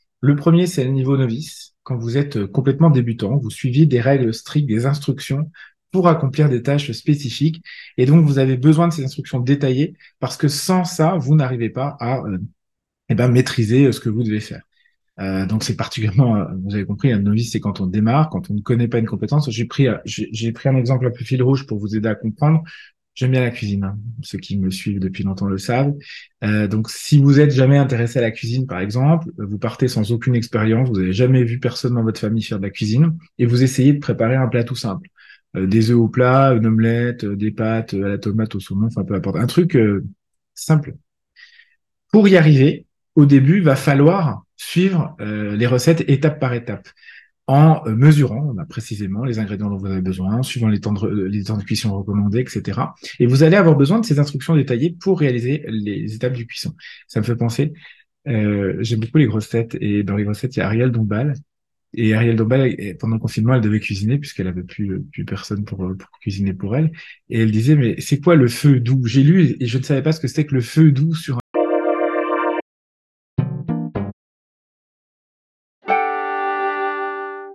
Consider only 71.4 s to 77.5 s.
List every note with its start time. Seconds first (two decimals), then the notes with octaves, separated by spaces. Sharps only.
71.54 D#4 F4 A#4 C5 D5
73.38 B2 D3 F3 F#3
73.68 E3 A#3 D4
73.94 F1 G2 G3 G#3
75.88 D4 G4 A4 F#5 G5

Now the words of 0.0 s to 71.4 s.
Le premier, c'est le niveau novice. Quand vous êtes complètement débutant, vous suivez des règles strictes, des instructions pour accomplir des tâches spécifiques. Et donc, vous avez besoin de ces instructions détaillées parce que sans ça, vous n'arrivez pas à euh, eh ben, maîtriser euh, ce que vous devez faire. Euh, donc, c'est particulièrement, euh, vous avez compris, un novice, c'est quand on démarre, quand on ne connaît pas une compétence. J'ai pris, j'ai pris un exemple un peu fil rouge pour vous aider à comprendre. J'aime bien la cuisine. Hein. Ceux qui me suivent depuis longtemps le savent. Donc, si vous êtes jamais intéressé à la cuisine, par exemple, vous partez sans aucune expérience, vous n'avez jamais vu personne dans votre famille faire de la cuisine, et vous essayez de préparer un plat tout simple. Euh, des œufs au plat, une omelette, euh, des pâtes euh, à la tomate, au saumon, enfin peu importe. Un truc simple. Pour y arriver, au début, va falloir suivre les recettes étape par étape en mesurant a précisément les ingrédients dont vous avez besoin, suivant les temps de, cuisson recommandés, etc. Et vous allez avoir besoin de ces instructions détaillées pour réaliser les étapes du cuisson. Ça me fait penser, j'aime beaucoup les grosses têtes, et dans les grosses il y a Ariel Dombal, et Ariel Dombal, pendant le confinement, elle devait cuisiner puisqu'elle avait plus, plus personne pour, pour cuisiner pour elle. Et elle disait, mais c'est quoi le feu doux? J'ai lu et je ne savais pas ce que c'était que le feu doux sur